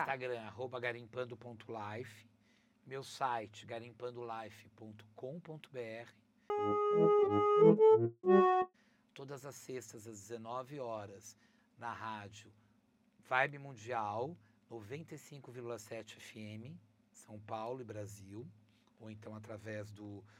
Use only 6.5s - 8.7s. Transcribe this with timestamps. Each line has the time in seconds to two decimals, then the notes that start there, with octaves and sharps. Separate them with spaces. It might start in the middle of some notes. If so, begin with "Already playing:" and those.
Already playing: G#4
6.59 G#2
6.94 E3 G#3
7.20 G4
7.26 G#2 G#4
7.59 E3 G#3 A4
7.79 A4
7.93 A#2
8.26 G3 F#4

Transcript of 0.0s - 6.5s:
Instagram, arroba garimpando.life. Meu site, garimpandolife.com.br.